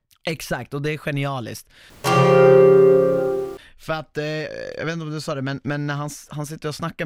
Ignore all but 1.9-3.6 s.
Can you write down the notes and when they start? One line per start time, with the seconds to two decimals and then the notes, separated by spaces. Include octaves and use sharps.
2.04 C#3 F3 G4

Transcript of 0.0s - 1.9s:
Exakt, och det är genialiskt.